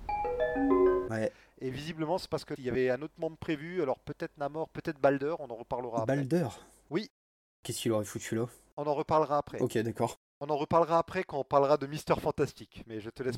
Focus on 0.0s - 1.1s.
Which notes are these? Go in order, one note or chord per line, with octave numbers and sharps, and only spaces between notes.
G#5
B4
D#5
C#4
F#4
C#5